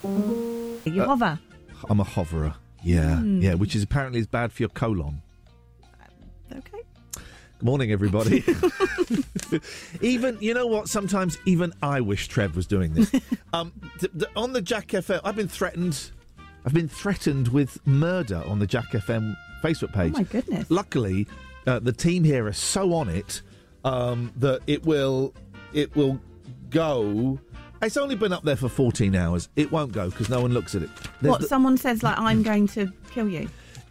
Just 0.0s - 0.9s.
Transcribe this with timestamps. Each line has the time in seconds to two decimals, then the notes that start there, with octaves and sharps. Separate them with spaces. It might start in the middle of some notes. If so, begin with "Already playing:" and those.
0.04 G3
0.16 G#3
0.28 A#3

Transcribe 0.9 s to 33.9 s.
You Uh, hover? I'm a hoverer. Yeah, Hmm. yeah, which is apparently is bad for your colon. Okay. Good morning, everybody. even you know what? Sometimes even I wish Trev was doing this. um, th- th- on the Jack FM, I've been threatened. I've been threatened with murder on the Jack FM Facebook page. Oh my goodness. Luckily, uh, the team here are so on it um, that it will it will go. It's only been up there for 14 hours. It won't go because no one looks at it. There's what? the- Someone says like I'm going to kill you.